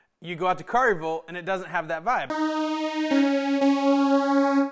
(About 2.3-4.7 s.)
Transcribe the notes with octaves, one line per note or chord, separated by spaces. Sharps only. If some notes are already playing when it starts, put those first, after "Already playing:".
Already playing: D#4
C#4
C#4